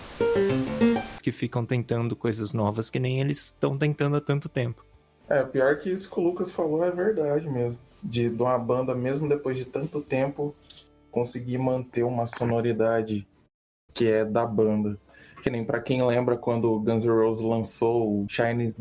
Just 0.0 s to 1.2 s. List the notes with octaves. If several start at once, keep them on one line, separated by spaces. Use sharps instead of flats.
A#4
G3
C3
D2
A#3
G5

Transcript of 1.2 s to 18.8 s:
que ficam tentando coisas novas que nem eles estão tentando há tanto tempo. É, pior que isso que o Lucas falou é verdade mesmo. De, de uma banda, mesmo depois de tanto tempo, conseguir manter uma sonoridade que é da banda. Que nem para quem lembra quando Guns N' Roses lançou o Chinese